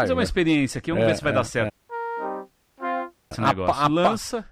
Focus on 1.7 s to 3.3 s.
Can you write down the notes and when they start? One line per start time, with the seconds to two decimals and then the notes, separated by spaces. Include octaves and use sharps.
1.88 A#4
2.18 G3 C4 D#4 G4
2.81 C4 F4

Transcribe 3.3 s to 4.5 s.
esse A negócio. a pa- Lança.